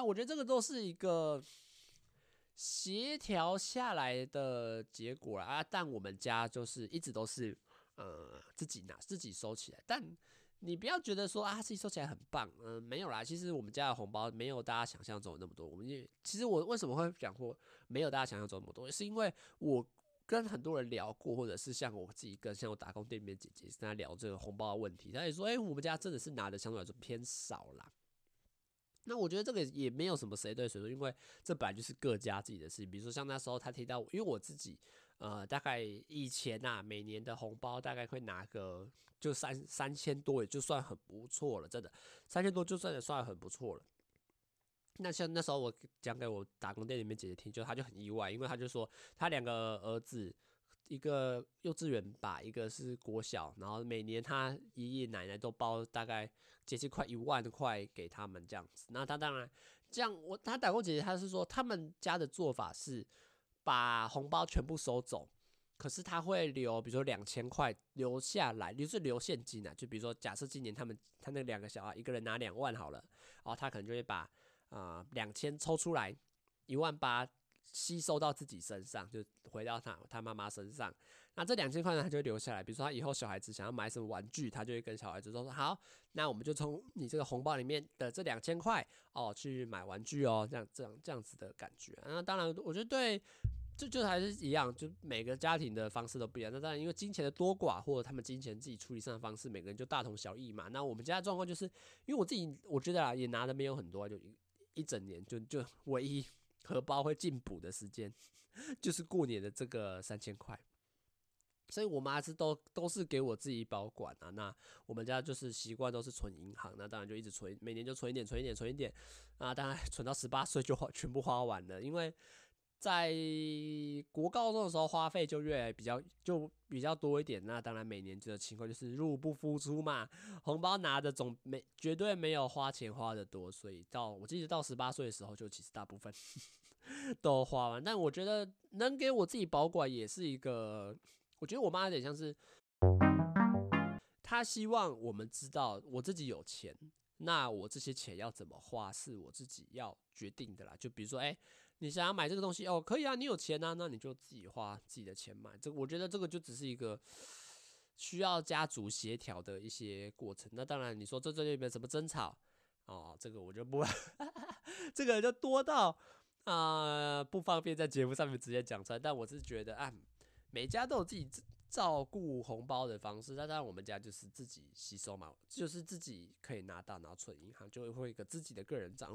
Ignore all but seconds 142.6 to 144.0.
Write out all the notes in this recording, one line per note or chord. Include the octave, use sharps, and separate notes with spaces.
F#2
D#3 G3 C4 D#4
E3
G3 A#3
G2
E3 G#3 C#4 F4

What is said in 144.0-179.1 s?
她希望我们知道我自己有钱，那我这些钱要怎么花是我自己要决定的啦。就比如说，哎。你想要买这个东西哦，可以啊，你有钱啊，那你就自己花自己的钱买。这我觉得这个就只是一个需要家族协调的一些过程。那当然，你说这这里面什么争吵哦，这个我就不，这个就多到啊、不方便在节目上面直接讲出来。但我是觉得啊，每家都有自己。照顾红包的方式，那当然我们家就是自己吸收嘛，就是自己可以拿到，然后存银行，就会会一个自己的个人账。